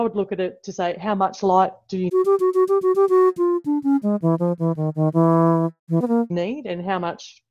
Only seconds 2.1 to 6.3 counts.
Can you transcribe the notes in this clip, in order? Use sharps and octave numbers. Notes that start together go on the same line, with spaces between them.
F#4
G4
F#4
F#4
G4
F#4
G4
F#4
F4
D4
C#4
G#3
E3
F3
E3
D#3
D#3
E3
E3
B3
A#3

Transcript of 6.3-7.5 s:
need and how much